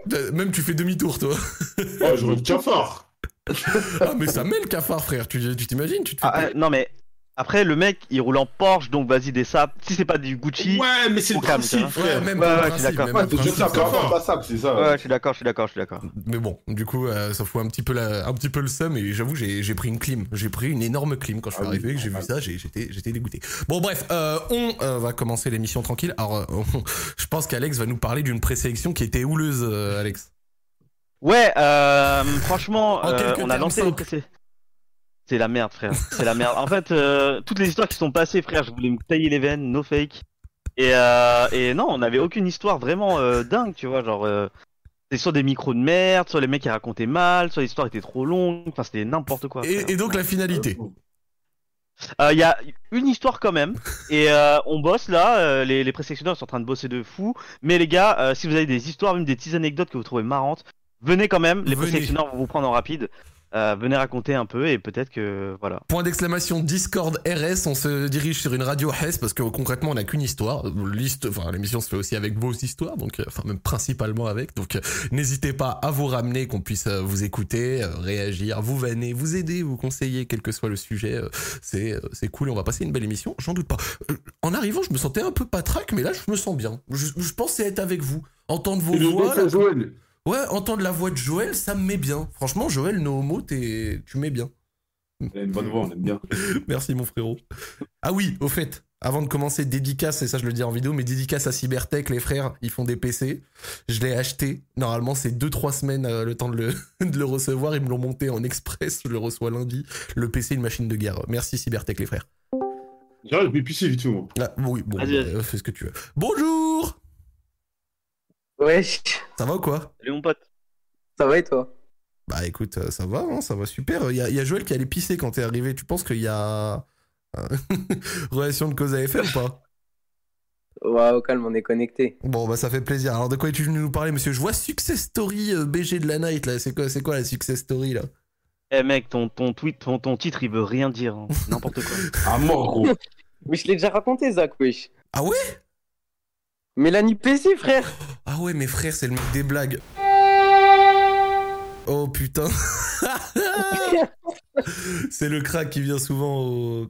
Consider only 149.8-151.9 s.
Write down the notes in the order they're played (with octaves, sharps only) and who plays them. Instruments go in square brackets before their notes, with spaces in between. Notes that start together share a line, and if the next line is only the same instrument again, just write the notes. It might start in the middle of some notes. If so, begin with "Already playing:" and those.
[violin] G4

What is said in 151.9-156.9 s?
Oh putain C'est le crack qui vient souvent au...